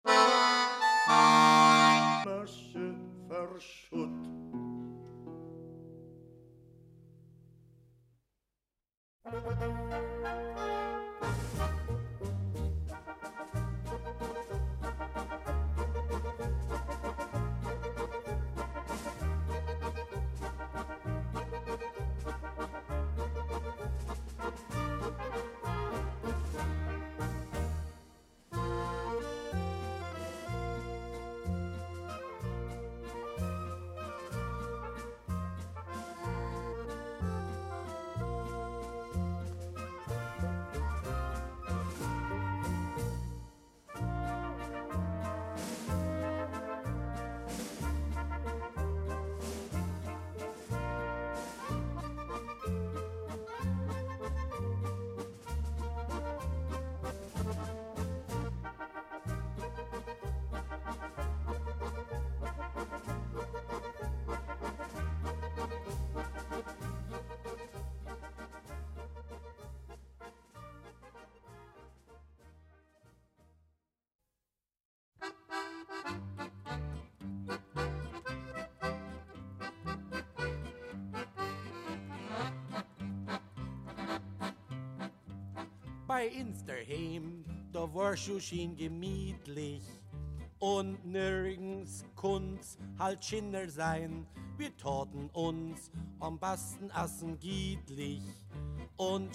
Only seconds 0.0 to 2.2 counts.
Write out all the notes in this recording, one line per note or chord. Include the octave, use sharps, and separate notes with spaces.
A3 C4 B4
B3
A5
D#3 A#3 D6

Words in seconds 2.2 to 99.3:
wir sie verschutt. Bei daheim, da war schön gemütlich. Und nirgends kun's halt Schinner sein, wir taten uns am besten essen giedlich und